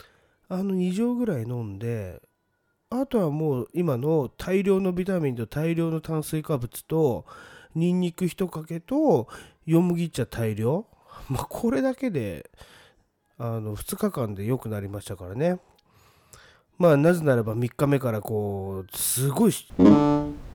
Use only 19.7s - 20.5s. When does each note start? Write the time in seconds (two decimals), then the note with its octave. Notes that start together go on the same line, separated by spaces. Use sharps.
19.79 F#2
19.84 G#2
19.90 D3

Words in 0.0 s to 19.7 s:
あの2錠ぐらい飲んで、あとはもう今の大量のビタミンと大量の炭水化物と、ニンニク一かけと、よもぎ茶大量。まあ、これだけで、あの、2日間で良くなりましたからね。まあ、なぜならば3日目からこう、すごい